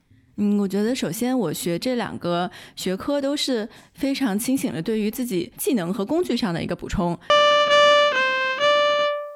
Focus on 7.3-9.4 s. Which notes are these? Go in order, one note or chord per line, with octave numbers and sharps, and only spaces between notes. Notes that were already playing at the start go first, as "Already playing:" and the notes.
Already playing: D5
D5
C5
D5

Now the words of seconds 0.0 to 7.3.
嗯，我觉得首先我学这两个学科都是非常清醒的，对于自己技能和工具上的一个补充。